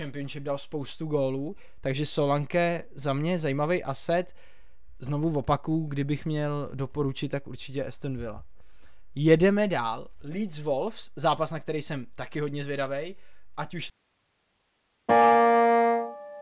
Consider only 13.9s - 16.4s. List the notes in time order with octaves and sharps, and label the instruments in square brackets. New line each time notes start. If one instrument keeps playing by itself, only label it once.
[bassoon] A#3 [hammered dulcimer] D5 G#5